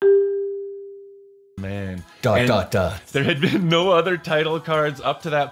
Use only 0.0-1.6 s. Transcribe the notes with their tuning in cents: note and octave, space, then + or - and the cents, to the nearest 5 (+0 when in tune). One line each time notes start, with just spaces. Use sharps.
G4 +25